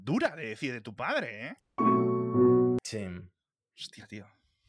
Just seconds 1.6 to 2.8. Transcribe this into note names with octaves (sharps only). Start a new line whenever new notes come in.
B2 F#3 A3 C4 C#6
B2 F#3 B3